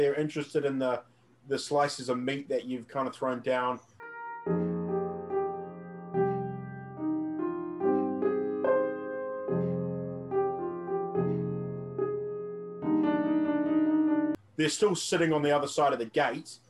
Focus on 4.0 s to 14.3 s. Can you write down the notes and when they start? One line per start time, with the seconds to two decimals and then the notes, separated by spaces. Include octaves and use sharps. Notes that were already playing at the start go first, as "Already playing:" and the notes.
Already playing: A#4
4.46 F2 D#3 A#3 G#4
4.88 G4
5.30 G4
6.13 F2 C3 G3 G4
6.97 D#4
7.39 F4
7.80 G#2 G3 C4 G4
8.22 G#4
8.64 C5
9.48 F2 C3 G3 C4 G#4
10.31 G4
10.59 F4
10.87 G4
11.15 F2 C3 D#3 A#3 G#4
11.98 G#4
12.82 D3 G3 A#3 D#4
13.03 D4
13.24 D#4
13.45 D4
13.66 D#4
13.87 D#4
14.07 D4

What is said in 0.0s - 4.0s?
They're interested in the the slices of meat that you've kind of thrown down.